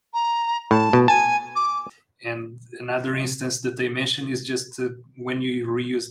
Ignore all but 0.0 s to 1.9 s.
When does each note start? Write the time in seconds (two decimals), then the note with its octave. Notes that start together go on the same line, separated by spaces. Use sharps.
0.14 A#5
0.71 A2 A5
0.93 B2
1.08 G#5 A5
1.56 D6